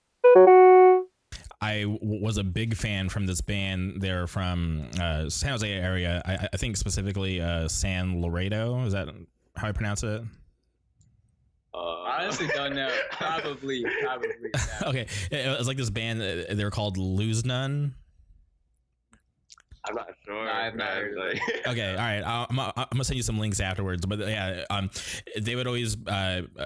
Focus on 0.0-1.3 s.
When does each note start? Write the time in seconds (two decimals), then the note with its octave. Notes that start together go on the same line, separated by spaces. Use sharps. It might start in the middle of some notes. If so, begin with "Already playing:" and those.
0.24 B4
0.35 F#3
0.47 F#4